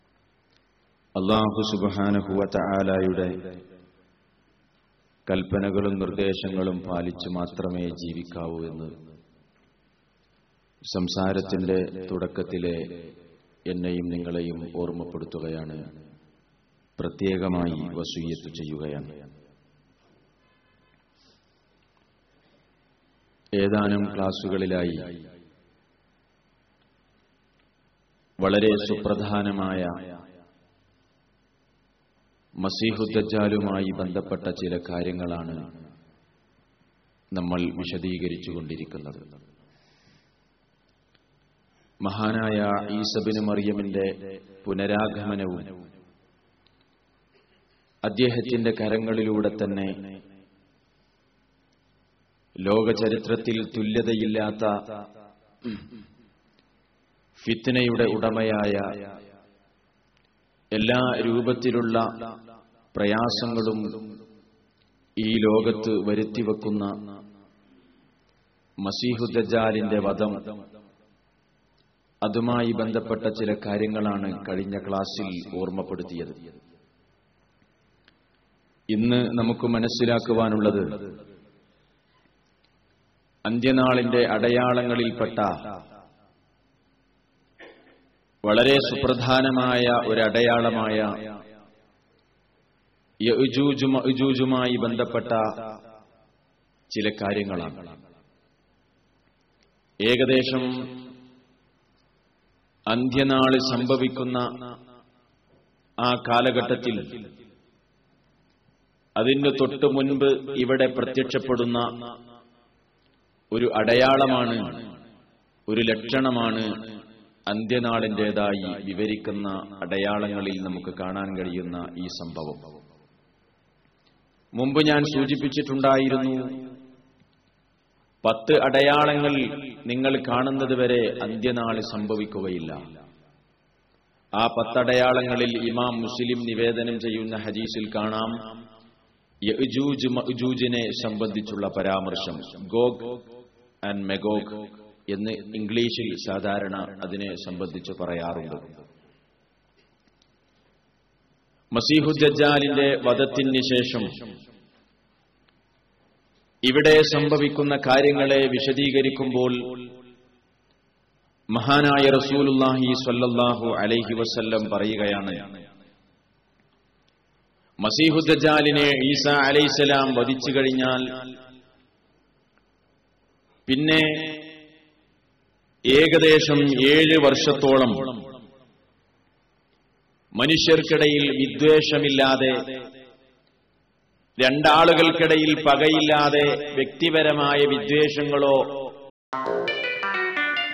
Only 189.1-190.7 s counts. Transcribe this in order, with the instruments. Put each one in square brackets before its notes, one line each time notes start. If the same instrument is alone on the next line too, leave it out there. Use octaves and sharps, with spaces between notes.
[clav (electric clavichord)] C3
A#1
D5
B4
G3
F#4
D4
F5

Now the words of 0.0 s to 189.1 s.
അള്ളാഹു സുബാനഹുവത്ത ആലായുടെ കൽപ്പനകളും നിർദ്ദേശങ്ങളും പാലിച്ചു മാത്രമേ ജീവിക്കാവൂ എന്ന്. സംസാരത്തിന്റെ തുടക്കത്തിലെ എന്നെയും നിങ്ങളെയും ഓർമ്മപ്പെടുത്തുകയാണ്. പ്രത്യേകമായി വസൂയത്ത് ചെയ്യുകയാണ്. ഏതാനും ക്ലാസുകളിലായി വളരെ സുപ്രധാനമായ മസീഹുദ്ദാലുമായി ബന്ധപ്പെട്ട ചില കാര്യങ്ങളാണ് നമ്മൾ വിശദീകരിച്ചുകൊണ്ടിരിക്കുന്നത്. മഹാനായ ഈസബിന് മറിയമിന്റെ പുനരാഗമനവും അദ്ദേഹത്തിന്റെ കരങ്ങളിലൂടെ തന്നെ ലോകചരിത്രത്തിൽ തുല്യതയില്ലാത്ത ഫിത്നയുടെ ഉടമയായ എല്ലാ രൂപത്തിലുള്ള പ്രയാസങ്ങളും ഈ ലോകത്ത് വരുത്തിവെക്കുന്ന മസീഹുദ്ദജാലിന്റെ വധം. അതുമായി ബന്ധപ്പെട്ട ചില കാര്യങ്ങളാണ് കഴിഞ്ഞ ക്ലാസ്സിൽ ഓർമ്മപ്പെടുത്തിയത്. ഇന്ന് നമുക്ക് മനസ്സിലാക്കുവാനുള്ളത് അന്ത്യനാളിന്റെ അടയാളങ്ങളിൽപ്പെട്ട വളരെ സുപ്രധാനമായ ഒരടയാളമായ യജൂജുമായി ബന്ധപ്പെട്ട ചില കാര്യങ്ങളാണ്. ഏകദേശം അന്ത്യനാളിൽ സംഭവിക്കുന്ന ആ കാലഘട്ടത്തിൽ അതിന് തൊട്ടു മുൻപ് ഇവിടെ പ്രത്യക്ഷപ്പെടുന്ന ഒരു അടയാളമാണ് ഒരു ലക്ഷണമാണ് അന്ത്യനാളിന്റെതായി വിവരിക്കുന്ന അടയാളങ്ങളിൽ നമുക്ക് കാണാൻ കഴിയുന്ന ഈ സംഭവം. മുമ്പ് ഞാൻ സൂചിപ്പിച്ചിട്ടുണ്ടായിരുന്നു പത്ത് അടയാളങ്ങൾ നിങ്ങൾ കാണുന്നത് വരെ അന്ത്യനാൾ സംഭവിക്കുകയില്ല. ആ പത്തടയാളങ്ങളിൽ ഇമാം മുസ്ലിം നിവേദനം ചെയ്യുന്ന ഹദീസിൽ കാണാം യജൂജ് സംബന്ധിച്ചുള്ള പരാമർശം ഗോഗ് ആൻഡ് മെഗോഗ്. എന്ന് ഇംഗ്ലീഷിൽ സാധാരണ അതിനെ സംബന്ധിച്ച് പറയാറുണ്ട്. മസീഹുദ്ദാലിന്റെ വധത്തിന് ശേഷം ഇവിടെ സംഭവിക്കുന്ന കാര്യങ്ങളെ വിശദീകരിക്കുമ്പോൾ മഹാനായ റസൂലുല്ലാഹി സ്വല്ലല്ലാഹു അലൈഹി വസല്ലം പറയുകയാണ് മസീഹുദ്ദാലിനെ ഈസ അലൈസലാം വധിച്ചു കഴിഞ്ഞാൽ പിന്നെ ഏകദേശം ഏഴ് വർഷത്തോളം മനുഷ്യർക്കിടയിൽ വിദ്വേഷമില്ലാതെ രണ്ടാളുകൾക്കിടയിൽ പകയില്ലാതെ വ്യക്തിപരമായ വിദ്വേഷങ്ങളോ